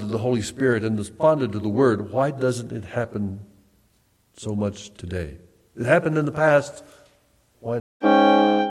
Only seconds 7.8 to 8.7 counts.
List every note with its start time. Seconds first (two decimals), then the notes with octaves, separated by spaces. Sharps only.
8.03 G#2 C#4 G5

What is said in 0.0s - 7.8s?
the Holy Spirit and responded to the Word. Why doesn't it happen so much today? It happened in the past. Why